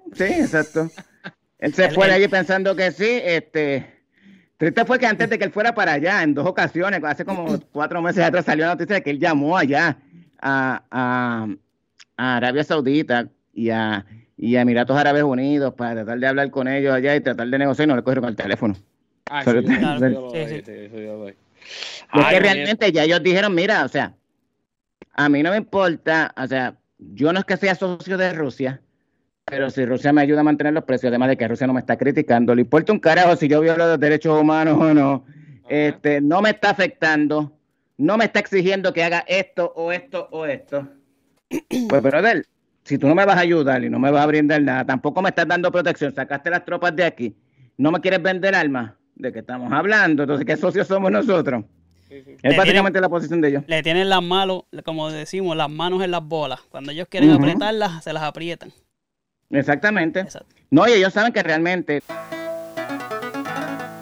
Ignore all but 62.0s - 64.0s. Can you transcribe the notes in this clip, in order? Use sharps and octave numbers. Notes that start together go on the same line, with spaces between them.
A2 E3 E4
E4
B2 E4
C#4
B3
A3
B3
C#4
A2 E3 B3
C#4
D#4
C#4
B3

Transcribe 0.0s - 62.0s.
sí, exacto. Él se fue de allí pensando que sí, este... Triste fue que antes de que él fuera para allá, en dos ocasiones, hace como cuatro meses atrás salió la noticia de que él llamó allá a, a, Arabia Saudita y a, y a Emiratos Árabes Unidos para tratar de hablar con ellos allá y tratar de negociar y no le cogieron el teléfono. Ah, sí, Porque realmente ya ellos dijeron, mira, o sea, a mí no me importa, o sea, yo no es que sea socio de Rusia, pero si Rusia me ayuda a mantener los precios, además de que Rusia no me está criticando, le importa un carajo si yo violo los derechos humanos o no, este, no me está afectando, no me está exigiendo que haga esto o esto o esto. Pues, brother, si tú no me vas a ayudar y no me vas a brindar nada, tampoco me estás dando protección, sacaste las tropas de aquí, no me quieres vender armas, ¿de qué estamos hablando? Entonces, ¿qué socios somos nosotros? Es básicamente la posición de ellos. Le tienen las manos, como decimos, las manos en las bolas. Cuando ellos quieren apretarlas, se las aprietan. Exactamente. No, y ellos saben que realmente